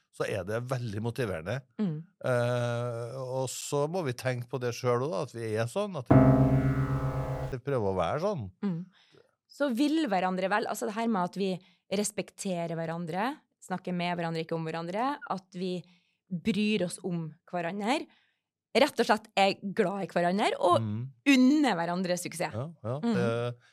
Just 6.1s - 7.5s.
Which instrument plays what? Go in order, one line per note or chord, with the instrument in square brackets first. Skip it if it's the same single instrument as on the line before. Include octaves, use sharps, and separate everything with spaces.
[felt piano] C#2 C3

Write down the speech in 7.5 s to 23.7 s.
vi prøver å være sånn. Mm. Så vil hverandre vel. Altså det her med at vi respekterer hverandre, snakker med hverandre, ikke om hverandre. At vi bryr oss om hverandre. Rett og slett er glad i hverandre og Mm. unner hverandre suksess. Ja, ja. Mm. Det,